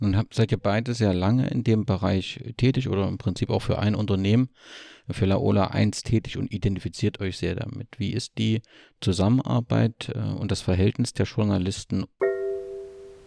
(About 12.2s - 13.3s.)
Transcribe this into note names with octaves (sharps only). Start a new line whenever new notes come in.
G4 B4 E5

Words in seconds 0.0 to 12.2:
Nun habt, seid ihr beide sehr lange in dem Bereich tätig oder im Prinzip auch für ein Unternehmen, für Laola 1 tätig und identifiziert euch sehr damit. Wie ist die Zusammenarbeit äh, und das Verhältnis der Journalisten